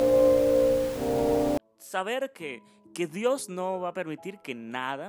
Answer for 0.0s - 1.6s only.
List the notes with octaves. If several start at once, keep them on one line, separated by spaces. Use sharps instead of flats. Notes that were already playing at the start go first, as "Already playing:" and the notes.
Already playing: A#2 A#3 D4 C5
D2 C3 A#3 D4 A#4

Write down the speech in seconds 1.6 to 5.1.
saber que, que Dios no va a permitir que nada